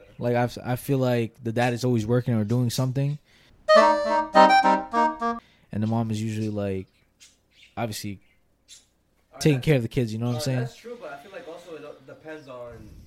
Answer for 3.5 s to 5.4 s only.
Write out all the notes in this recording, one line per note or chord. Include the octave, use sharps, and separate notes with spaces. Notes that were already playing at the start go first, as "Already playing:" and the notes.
D#5
A3 D5
D#4
A3 D#4
G3 C4 D#4 D#5
G5
G3 C4 D#4
A#3 D#4
A#3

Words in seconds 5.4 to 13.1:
and the mom is usually like, obviously Alright, taking care of the kids. You know what I'm saying? That's true, but I feel like also it depends on